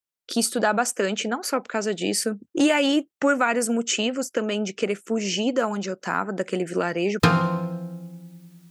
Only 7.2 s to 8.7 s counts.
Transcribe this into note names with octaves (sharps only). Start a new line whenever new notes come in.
E3 F3 C4 F4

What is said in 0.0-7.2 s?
que estudar bastante, não só por causa disso. E aí, por vários motivos também de querer fugir da onde eu estava, daquele vilarejo,